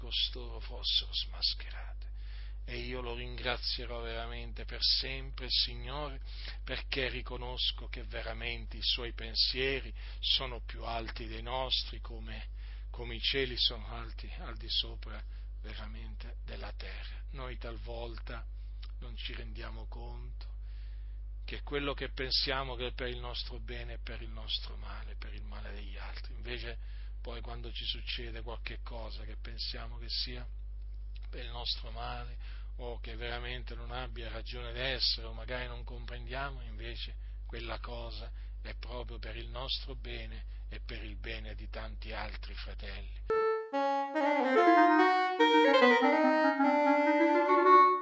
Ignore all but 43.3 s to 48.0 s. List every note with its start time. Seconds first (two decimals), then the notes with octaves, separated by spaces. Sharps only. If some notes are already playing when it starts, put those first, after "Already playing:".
Already playing: A4
43.73 C#4
44.15 D#4
44.20 C#4
44.25 D4
44.35 C#4
44.41 B3
44.45 C4
44.55 F4 A4
44.66 E4
44.77 D#4
44.87 D#4
44.98 F#4
45.39 D#4 A#4
45.53 D#4
45.65 C#4 C#5
45.73 C5
45.81 B3 B4
45.91 A#4
46.02 C4 D4
46.12 D#4
46.23 C4
46.43 C#4
46.60 C#4
46.64 C4 D4
46.86 C#4
47.06 D#4
47.20 E4
47.34 F4
47.48 F#4
47.56 F4
47.65 F#4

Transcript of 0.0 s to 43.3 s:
costoro fossero smascherate. E io lo ringrazierò veramente per sempre, Signore, perché riconosco che veramente i suoi pensieri sono più alti dei nostri, come come i cieli sono alti al di sopra veramente della terra. Noi talvolta non ci rendiamo conto che quello che pensiamo che è per il nostro bene è per il nostro male, per il male degli altri. Invece poi quando ci succede qualche cosa che pensiamo che sia per il nostro male o che veramente non abbia ragione d'essere o magari non comprendiamo, invece quella cosa è proprio per il nostro bene e per il bene di tanti altri fratelli.